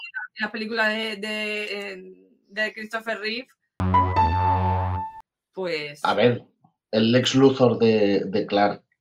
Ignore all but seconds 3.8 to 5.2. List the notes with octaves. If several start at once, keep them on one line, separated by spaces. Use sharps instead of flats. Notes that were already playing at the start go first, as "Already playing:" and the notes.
Already playing: F#2
B5
F#2 A5
E2
F#2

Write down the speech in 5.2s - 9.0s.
pues A ver, el Lex Luthor de, de Clark